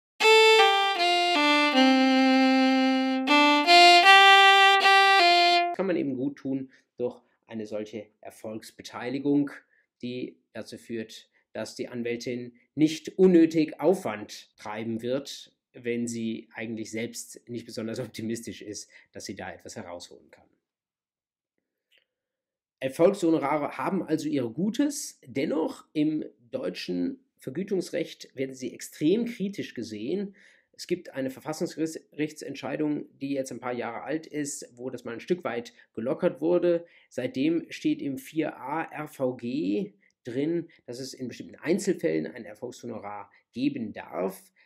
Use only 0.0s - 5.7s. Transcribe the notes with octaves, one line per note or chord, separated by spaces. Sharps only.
A4
G4
F4
D4
C4
D4
F4
G4
G4
F4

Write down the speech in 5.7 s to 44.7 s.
kann man eben gut tun durch eine solche Erfolgsbeteiligung, die dazu führt, dass die Anwältin nicht unnötig Aufwand treiben wird, wenn sie eigentlich selbst nicht besonders optimistisch ist, dass sie da etwas herausholen kann. Erfolgshonorare haben also ihre Gutes, dennoch im deutschen Vergütungsrecht werden sie extrem kritisch gesehen, es gibt eine Verfassungsgerichtsentscheidung, die jetzt ein paar Jahre alt ist, wo das mal ein Stück weit gelockert wurde. Seitdem steht im 4a RVG drin, dass es in bestimmten Einzelfällen ein Erfolgshonorar geben darf,